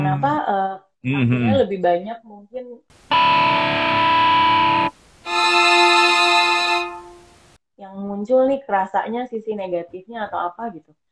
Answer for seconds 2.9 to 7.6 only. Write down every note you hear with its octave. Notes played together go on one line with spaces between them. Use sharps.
D4 E4
F4 A5 D#6 E6